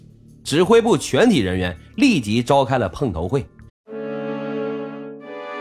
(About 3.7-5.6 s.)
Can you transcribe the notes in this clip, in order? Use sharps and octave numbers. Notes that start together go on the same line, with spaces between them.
D3 A3 C#4
B3 D4 G#4 B4 D5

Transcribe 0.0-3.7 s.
指挥部全体人员立即召开了碰头会，